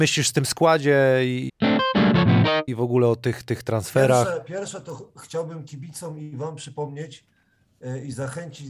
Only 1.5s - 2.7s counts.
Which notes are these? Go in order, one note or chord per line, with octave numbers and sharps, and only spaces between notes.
A3 C4 D4
C5
F#3 G3 A3 A#3 D4 G#4
C#2 F3 A4 A#4 C#5
A2 C3 F3 B3
D#4 A#4 B4 D#5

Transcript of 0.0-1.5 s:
myślisz w tym składzie i,